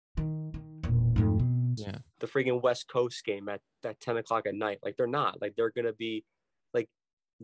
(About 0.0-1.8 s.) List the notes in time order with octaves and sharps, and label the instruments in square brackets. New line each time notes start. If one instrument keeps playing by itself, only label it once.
[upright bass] D#3
D#3
E1 A#2
[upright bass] F2 D#4 [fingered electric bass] G#2 A3
[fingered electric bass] B2 [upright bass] C4